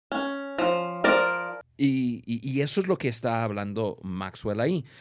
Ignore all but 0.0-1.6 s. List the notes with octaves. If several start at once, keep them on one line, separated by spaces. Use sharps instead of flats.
C#4
F3
F3 A#4 D5